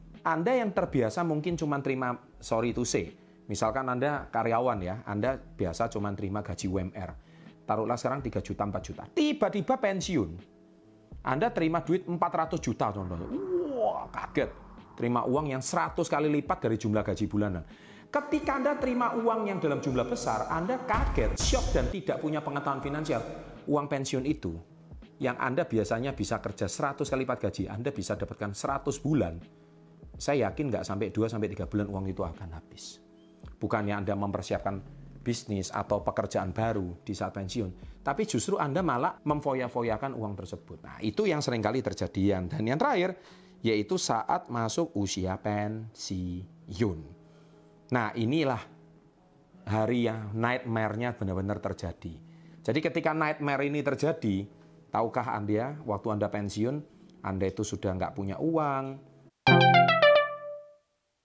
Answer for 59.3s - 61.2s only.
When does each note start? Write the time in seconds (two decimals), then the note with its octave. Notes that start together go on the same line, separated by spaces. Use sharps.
59.47 C3 F3 G5
59.61 G5
59.74 F5
59.88 E5
60.02 D5
60.15 D5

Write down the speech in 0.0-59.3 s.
Anda yang terbiasa mungkin cuma terima, sorry to say, misalkan Anda karyawan ya, Anda biasa cuma terima gaji UMR. Taruhlah sekarang 3 juta, 4 juta. Tiba-tiba pensiun. Anda terima duit 400 juta contohnya. Wah, kaget terima uang yang 100 kali lipat dari jumlah gaji bulanan. Ketika Anda terima uang yang dalam jumlah besar, Anda kaget, shock, dan tidak punya pengetahuan finansial. Uang pensiun itu, yang Anda biasanya bisa kerja 100 kali lipat gaji, Anda bisa dapatkan 100 bulan. Saya yakin nggak sampai 2-3 bulan uang itu akan habis. Bukannya Anda mempersiapkan bisnis atau pekerjaan baru di saat pensiun, tapi justru Anda malah memfoya-foyakan uang tersebut. Nah, itu yang sering kali terjadi. Dan yang terakhir, yaitu saat masuk usia pensiun. Nah, inilah hari yang nightmare-nya benar-benar terjadi. Jadi ketika nightmare ini terjadi, tahukah Anda waktu Anda pensiun, Anda itu sudah nggak punya uang,